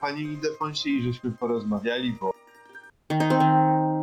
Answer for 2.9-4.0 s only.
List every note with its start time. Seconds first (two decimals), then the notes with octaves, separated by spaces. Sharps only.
3.10 D#3
3.20 D#4
3.30 C4
3.40 D#3